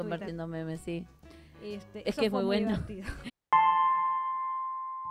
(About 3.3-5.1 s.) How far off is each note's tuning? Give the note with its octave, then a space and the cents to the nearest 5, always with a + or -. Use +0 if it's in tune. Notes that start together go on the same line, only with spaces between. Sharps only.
A5 +0 C6 +0